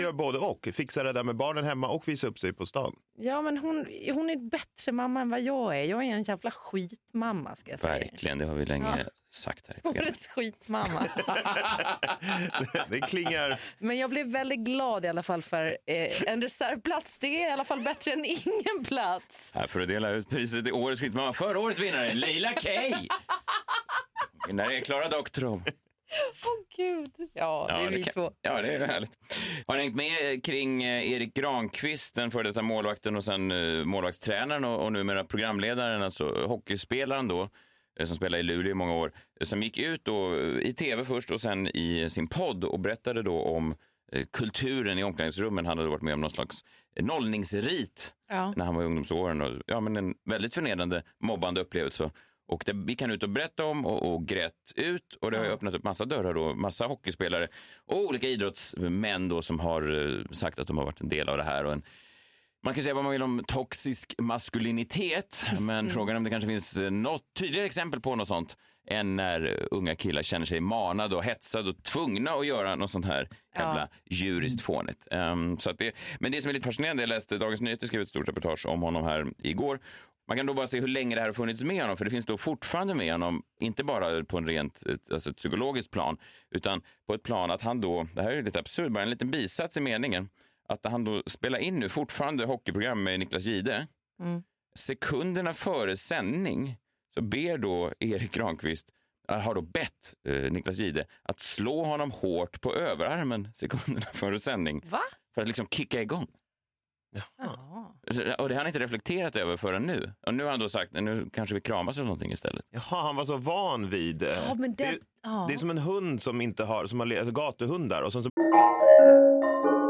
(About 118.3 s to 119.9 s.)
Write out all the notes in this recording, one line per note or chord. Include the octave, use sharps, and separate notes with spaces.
E4 E5
A#4 E5 F#5 G#5 A#5 C6
C#5 D#5
C#4 C#5
E5 C6
D4 A4 C5 C#6